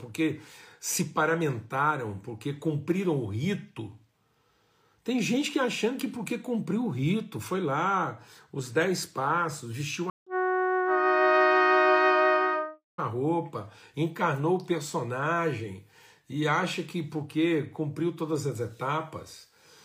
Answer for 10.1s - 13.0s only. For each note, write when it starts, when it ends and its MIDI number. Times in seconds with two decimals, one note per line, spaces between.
10.29 12.60 66
10.87 12.72 63
10.87 12.72 75